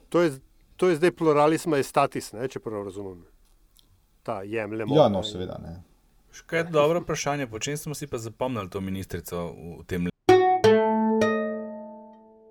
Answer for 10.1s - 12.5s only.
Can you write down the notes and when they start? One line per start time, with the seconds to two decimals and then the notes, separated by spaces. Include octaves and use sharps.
10.29 F#4
10.64 A3
11.21 D#5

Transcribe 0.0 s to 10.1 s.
To je, to je zdaj pluralizma in status, če prav razumem. Ta jemljemo. Ja, no, seveda ne. Še kaj je dobro vprašanje, po čem smo si pa zapomnili to ministrico v tem